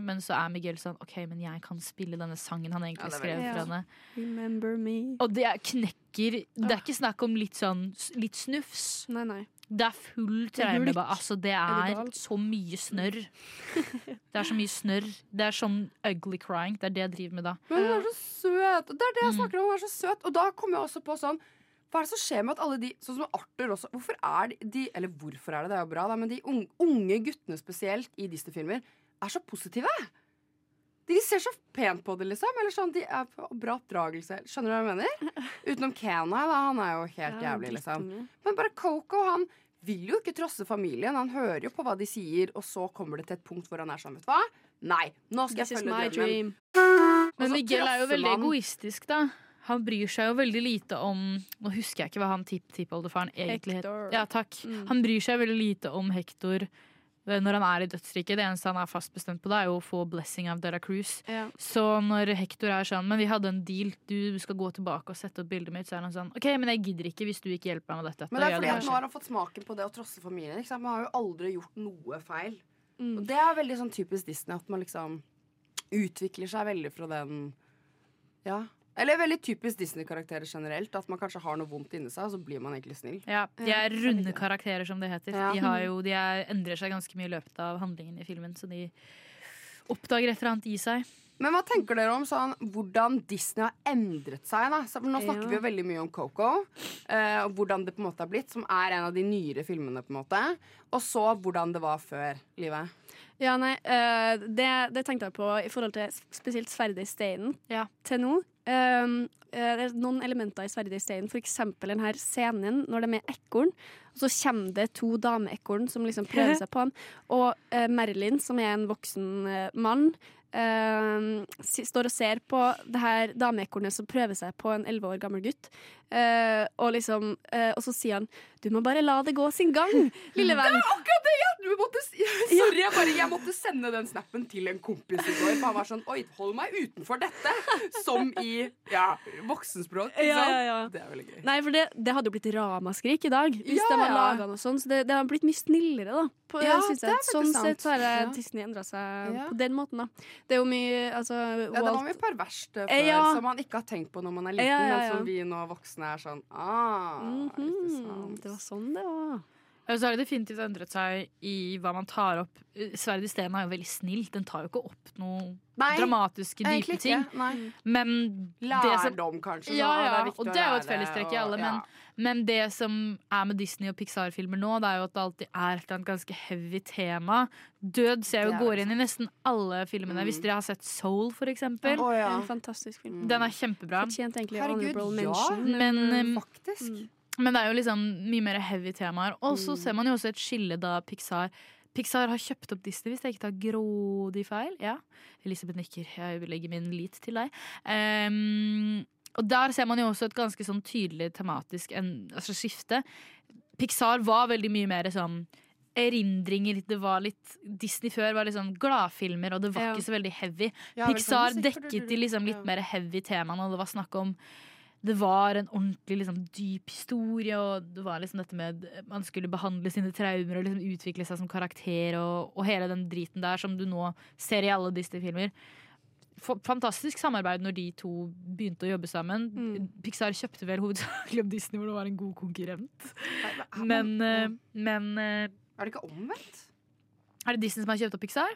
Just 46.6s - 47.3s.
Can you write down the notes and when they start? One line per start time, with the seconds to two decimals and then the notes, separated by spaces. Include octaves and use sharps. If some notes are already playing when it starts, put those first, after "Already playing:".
46.75 F#4
46.98 E4